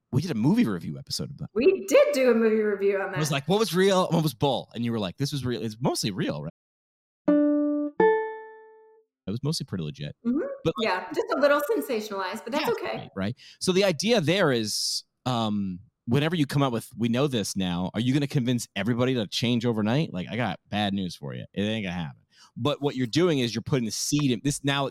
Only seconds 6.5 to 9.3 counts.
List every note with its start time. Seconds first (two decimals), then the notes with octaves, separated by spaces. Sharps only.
7.28 D4
8.00 A4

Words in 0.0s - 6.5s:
we did a movie review episode about. We did do a movie review on that. It was like, what was real? What was bull? And you were like, this was real. It's mostly real, right?